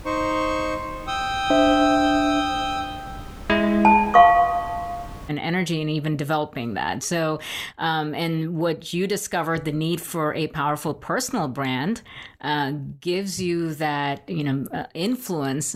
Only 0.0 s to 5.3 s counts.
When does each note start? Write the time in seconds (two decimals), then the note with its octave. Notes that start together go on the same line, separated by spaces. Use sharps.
0.05 D#4 C5 C#6
1.07 G5 D#6 E6
1.50 D4 C5 E5
3.50 G#3 E4
3.85 A5
4.14 F5 C6 C#6 D#6